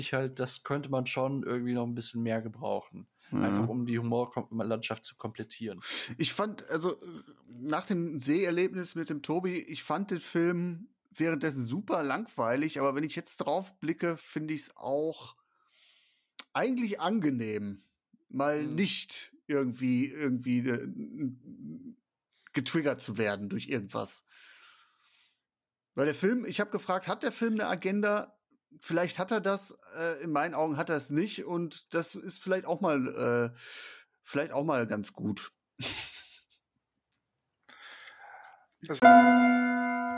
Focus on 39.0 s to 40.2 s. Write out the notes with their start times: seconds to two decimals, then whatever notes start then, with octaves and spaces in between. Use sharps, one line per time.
39.02 B3 F5